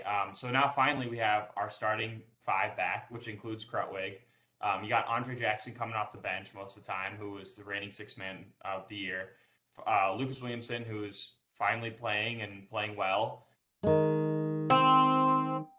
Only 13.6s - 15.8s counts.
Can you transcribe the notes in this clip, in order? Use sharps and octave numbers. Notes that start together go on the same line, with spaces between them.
D#3 G#3
C4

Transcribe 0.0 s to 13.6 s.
Um, so now finally we have our starting five back, which includes Krutwig. Um, you got Aundre Jackson coming off the bench most of the time, who was the reigning six man of the year. Uh, Lucas Williamson, who's finally playing and playing well.